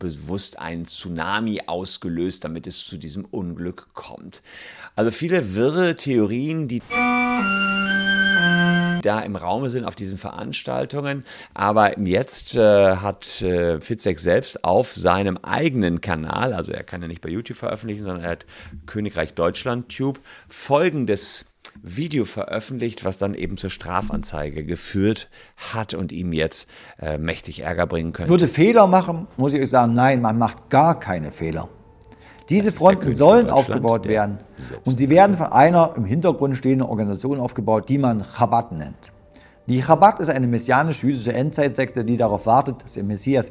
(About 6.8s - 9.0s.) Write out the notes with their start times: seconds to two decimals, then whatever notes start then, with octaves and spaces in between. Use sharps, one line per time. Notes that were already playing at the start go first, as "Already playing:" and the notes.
6.91 B3 D6
7.39 G3 F6
7.88 G6
8.36 F3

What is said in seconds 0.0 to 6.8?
bewusst einen Tsunami ausgelöst, damit es zu diesem Unglück kommt. Also viele wirre Theorien, die